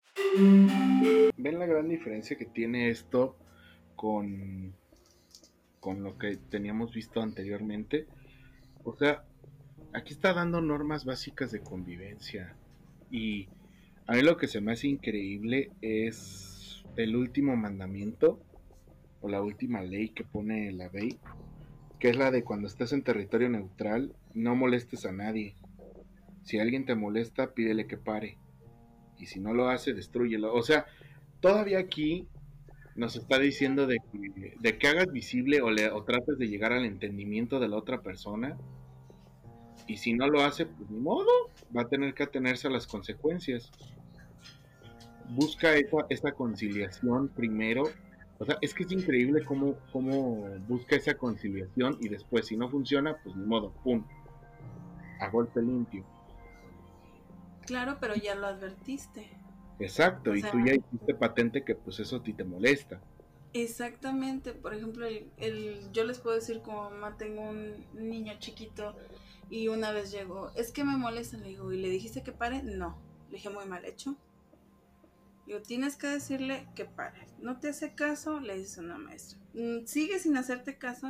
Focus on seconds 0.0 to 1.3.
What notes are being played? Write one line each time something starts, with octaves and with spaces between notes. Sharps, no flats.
G4
G3
C4
A4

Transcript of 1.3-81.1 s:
¿Ven la gran diferencia que tiene esto con, con lo que teníamos visto anteriormente. O sea, aquí está dando normas básicas de convivencia. Y a mí lo que se me hace increíble es el último mandamiento o la última ley que pone la ley, que es la de cuando estés en territorio neutral, no molestes a nadie. Si alguien te molesta, pídele que pare. Y si no lo hace, destruyelo. O sea, todavía aquí nos está diciendo de que, de que hagas visible o, le, o trates de llegar al entendimiento de la otra persona. Y si no lo hace, pues ni modo, va a tener que atenerse a las consecuencias busca esa, esa conciliación primero. O sea, es que es increíble cómo, cómo busca esa conciliación y después, si no funciona, pues ni modo, pum, a golpe limpio. Claro, pero ya lo advertiste. Exacto, y tú ya hiciste patente que pues eso a ti te molesta. Exactamente, por ejemplo, el, el, yo les puedo decir como mamá tengo un niño chiquito y una vez llegó, es que me molesta, le digo, ¿y le dijiste que pare? No, le dije muy mal hecho, Digo, tienes que decirle que pare. No te hace caso, le dices a una maestra. Mm, sigue sin hacerte caso,